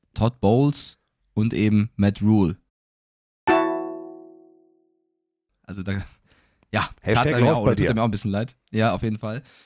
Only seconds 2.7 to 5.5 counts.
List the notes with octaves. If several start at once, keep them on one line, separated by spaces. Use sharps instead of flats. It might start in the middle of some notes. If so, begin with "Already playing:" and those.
E4 F#4 A5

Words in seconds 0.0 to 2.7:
Todd Bowles und eben Matt Rule.